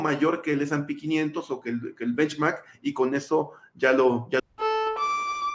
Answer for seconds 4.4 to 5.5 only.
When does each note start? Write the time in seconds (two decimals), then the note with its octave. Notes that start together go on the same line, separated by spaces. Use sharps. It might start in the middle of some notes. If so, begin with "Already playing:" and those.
4.60 A4
4.98 D6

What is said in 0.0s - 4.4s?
Mayor que el S&P 500 o que el, benchmark y con eso ya lo, ya